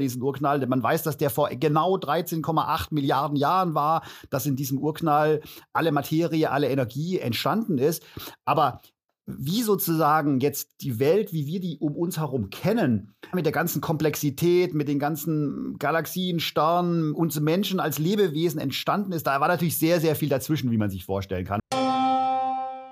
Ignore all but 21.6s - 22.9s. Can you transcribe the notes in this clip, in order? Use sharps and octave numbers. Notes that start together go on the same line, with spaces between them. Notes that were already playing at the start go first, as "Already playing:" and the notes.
C4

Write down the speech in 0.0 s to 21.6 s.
diesen Urknall. Man weiß, dass der vor genau 13,8 Milliarden Jahren war, dass in diesem Urknall alle Materie, alle Energie entstanden ist. Aber wie sozusagen jetzt die Welt, wie wir die um uns herum kennen, mit der ganzen Komplexität, mit den ganzen Galaxien, Sternen, uns Menschen als Lebewesen entstanden ist, da war natürlich sehr, sehr viel dazwischen, wie man sich vorstellen kann.